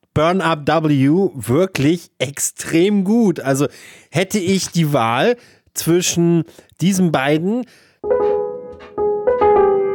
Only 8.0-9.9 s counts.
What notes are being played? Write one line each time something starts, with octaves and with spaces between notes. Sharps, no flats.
G#4
B4
G#4
B4
G#4
B4
G#4
G4